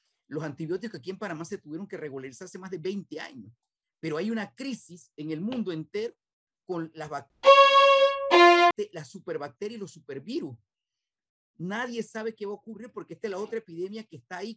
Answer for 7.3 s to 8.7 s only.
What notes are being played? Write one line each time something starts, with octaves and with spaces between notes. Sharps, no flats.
C#5
F4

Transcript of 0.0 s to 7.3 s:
Los antibióticos aquí en Panamá se tuvieron que regularizar hace más de 20 años, pero hay una crisis en el mundo entero con las,